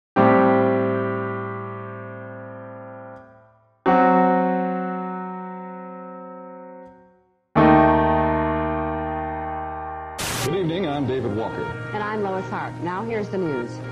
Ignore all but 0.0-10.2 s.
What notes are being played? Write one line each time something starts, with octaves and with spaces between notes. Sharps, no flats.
A2 G3 C4 G4
F#3 C4 F#4
D#2 D#3 A3 D#4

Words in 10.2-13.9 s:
Good evening, I'm David Walker. And I'm Lois Hart. Now here's the news.